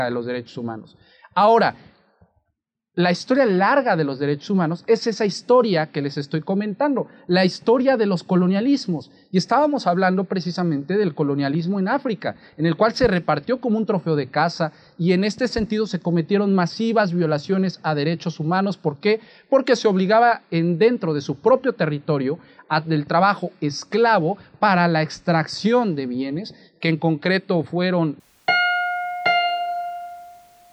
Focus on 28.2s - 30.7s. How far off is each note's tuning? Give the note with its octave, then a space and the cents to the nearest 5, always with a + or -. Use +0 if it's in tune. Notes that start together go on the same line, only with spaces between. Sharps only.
F5 +40
F5 +10